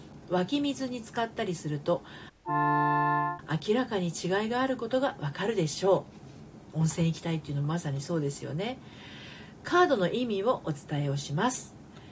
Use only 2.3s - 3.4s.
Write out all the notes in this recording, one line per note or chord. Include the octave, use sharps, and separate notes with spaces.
D3 F4 A5